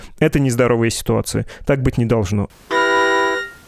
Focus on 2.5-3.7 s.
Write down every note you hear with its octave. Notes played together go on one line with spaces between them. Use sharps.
E4 G4 B4 F6 A#6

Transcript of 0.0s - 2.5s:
это нездоровая ситуация. Так быть не должно.